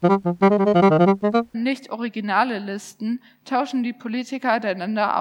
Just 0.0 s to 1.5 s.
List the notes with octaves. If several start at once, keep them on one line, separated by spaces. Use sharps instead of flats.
F3
G3
F3
G3
G#3
G3
G#3
F3
G3
D#3
F3
G3
G#3
A#3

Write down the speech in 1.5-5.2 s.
nicht originale Listen tauschen die Politiker der Länder